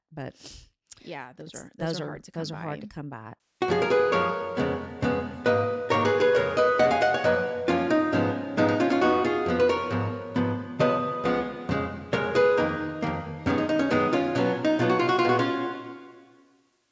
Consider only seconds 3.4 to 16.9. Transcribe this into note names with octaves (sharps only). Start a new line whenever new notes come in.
F#4
F#2 F3 G#3 G#4
A#4
G#4 B4
F#2 F3 G#3 A#4 C#5
F2 C#3 G#3 B3
F2 C#3 G#3 B3
G#2 D#3 A#3 B4 D#5
G#2 D#3 A#3 A#4 C#5
G#4 B4
G#4 B4
F2 C#3 G#3 A#4 C#5
B4 D#5
F2 C#3 G#3 D#5 F#5
F5 G#5
D#5 F#5
C#5
F#2 F3 A#3 B4 D#5
F#2 F3 A#3 C#4 F4
D#4
G#2 F3 G#3 B3 C#4
G#2 F3 G#3 B3 D#4
D#4
C#4 F4
C#4 F4
F2 F3 B3 D#4 F#4
F4 G#4
F2 F3 B3
B4
A#4 C#5
G#2 F3 B3
G#2 F3 B3
C#2 C#3 F3 B3 B4 D#5
C#2 C#3 F3 G#3 B3
F2 C#3 G#3
F2 C#3 G#3 A#4 C#5
G#4 B4
F2 D#3 A#3 D#4
F2 D#3 A#3
F#2 D#3 G#3 B3 C#4
D#4
D#4
C#4
F#2 D#3 G#3 B3 D#4
C#4 F4
B2 F#3 B3 C#4
D#4
B2 F#3 B3 F4
F#4
F4
F#4
F4
A#2 G#3 B3 F#4
C#4 F4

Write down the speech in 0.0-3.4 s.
But yeah, those are those, are, hard to come those are hard by. to come by.